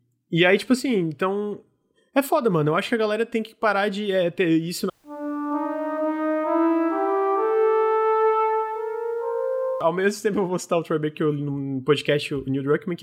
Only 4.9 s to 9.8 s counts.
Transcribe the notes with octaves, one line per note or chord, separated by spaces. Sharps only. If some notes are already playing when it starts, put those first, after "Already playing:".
D4
D#4
D#4
E4
G4
A4
A#4
C5